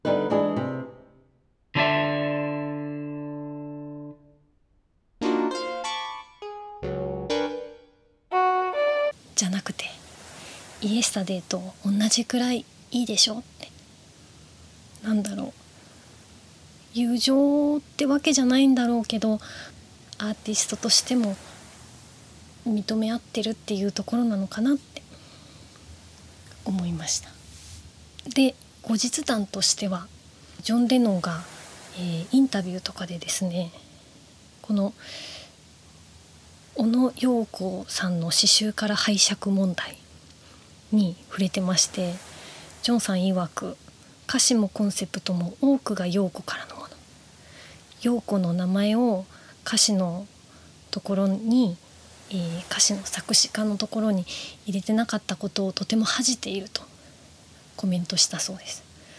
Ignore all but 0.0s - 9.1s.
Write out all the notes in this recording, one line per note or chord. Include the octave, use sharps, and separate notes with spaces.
D3 G3 B3 D#4 B4
E3 G#3 D4 E4 G#4
C3
D3 F#3 D4 F4 D5 E5
A#3 D4 D#4 F4 F#4
C5 F5
A5 B5 C#6 D6
G#4
C#2 F#3
D4 A#4 B4 G5 G#5 C#6
F#4
D5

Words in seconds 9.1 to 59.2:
じゃなくてイエスタデーと同じくらいいいでしょって。なんだろう。友情ってわけじゃないんだろうけどアーティストとしても認め合ってるっていうところなのかなって思いました。で後日談としてはジョン・レノンが、えー、インタビューとかでですねこの小野陽子さんの詩集から拝借問題に触れてましてジョンさん曰く歌詞もコンセプトも多くが陽子からのもの。陽子の名前を歌詞のところに、えー、歌詞の作詞家のところに入れてなかったことをとても恥じているとコメントしたそうです。